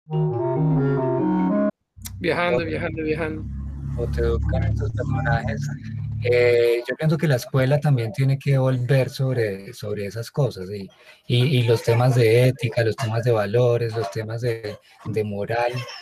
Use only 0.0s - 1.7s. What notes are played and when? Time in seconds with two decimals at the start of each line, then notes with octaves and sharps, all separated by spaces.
0.09 D#3 F#4
0.30 A#2 F4
0.39 C3
0.56 D#3 C#4
0.71 C4
0.76 C#3
0.86 F#4
0.97 C3
1.03 F4
1.18 F#3 D#4
1.39 C#4
1.49 G#3
1.55 C#4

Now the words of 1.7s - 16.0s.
viajando, viajando, viajando. O te educan estos personajes eh, yo pienso que la escuela también tiene que volver sobre, sobre esas cosas y, y, los temas de ética, los temas de valores, los temas de, de moral